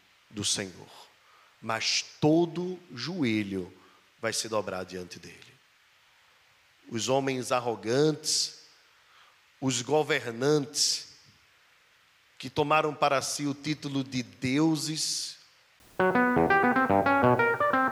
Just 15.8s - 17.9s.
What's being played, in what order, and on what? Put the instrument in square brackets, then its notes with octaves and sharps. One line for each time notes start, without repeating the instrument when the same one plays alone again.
[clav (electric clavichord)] F#3
B3
E2
G4
B3
C4
G2
C#4
B2
A#4
D5
C4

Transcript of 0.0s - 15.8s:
do Senhor. Mas todo joelho vai se dobrar diante dele os homens arrogantes, os governantes, que tomaram para si o título de deuses,